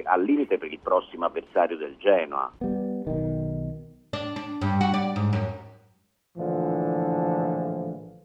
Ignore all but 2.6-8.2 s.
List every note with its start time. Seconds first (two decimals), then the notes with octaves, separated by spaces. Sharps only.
2.61 G3 B3
3.07 B1 D#3
4.13 D4
4.36 D4
4.61 G2
4.81 F#4
4.94 D5
5.16 G#2
5.33 F#2
6.38 A#1 A2 D3 E3 F3